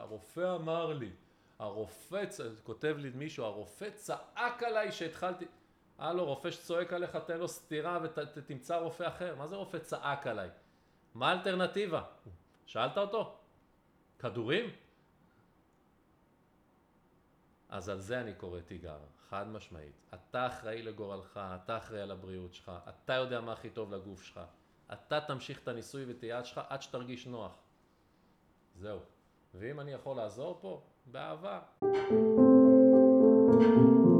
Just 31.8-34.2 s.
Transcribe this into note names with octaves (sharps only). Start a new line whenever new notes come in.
G4
A3
C4
C5
G4
A3
A#3
C3
F3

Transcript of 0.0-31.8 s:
הרופא אמר לי, הרופא, כותב לי מישהו, הרופא צעק עליי שהתחלתי... הלו, רופא שצועק עליך, תן לו סטירה ותמצא רופא אחר. מה זה רופא צעק עליי? מה האלטרנטיבה? שאלת אותו? כדורים? אז על זה אני קורא תיגר, חד משמעית. אתה אחראי לגורלך, אתה אחראי על הבריאות שלך, אתה יודע מה הכי טוב לגוף שלך. אתה תמשיך את הניסוי וטעייה שלך עד שתרגיש נוח. זהו. ואם אני יכול לעזור פה, באהבה.